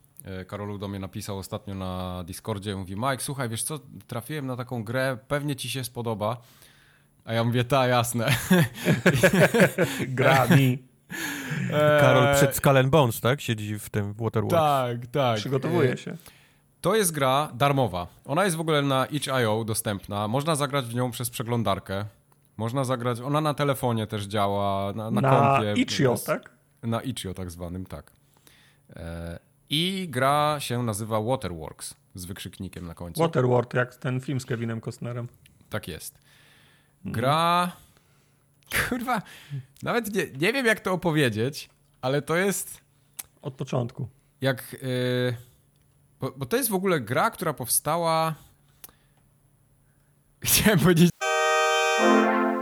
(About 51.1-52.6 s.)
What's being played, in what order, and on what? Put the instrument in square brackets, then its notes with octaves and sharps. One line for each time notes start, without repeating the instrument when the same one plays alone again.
[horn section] G4 A#4 D#5
[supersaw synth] A3 C4 F4